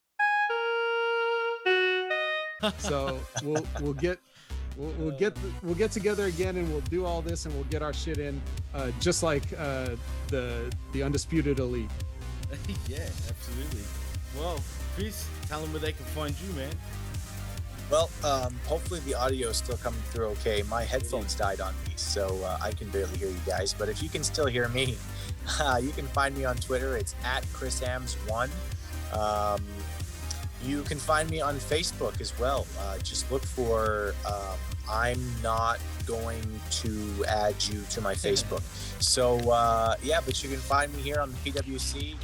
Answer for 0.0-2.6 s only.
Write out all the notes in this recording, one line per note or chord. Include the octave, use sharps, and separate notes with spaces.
G#5
A#4
F#4
D#5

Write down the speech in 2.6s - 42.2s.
So we'll we'll get we'll, we'll get we'll get together again and we'll do all this and we'll get our shit in, uh, just like uh, the the undisputed elite. yeah, absolutely. Well, Chris, tell them where they can find you, man. Well, um, hopefully the audio is still coming through okay. My headphones died on me, so uh, I can barely hear you guys. But if you can still hear me, uh, you can find me on Twitter. It's at chrisambs1. Um, you can find me on Facebook as well. Uh, just look for um, I'm not going to add you to my Facebook. So, uh, yeah, but you can find me here on the PWC.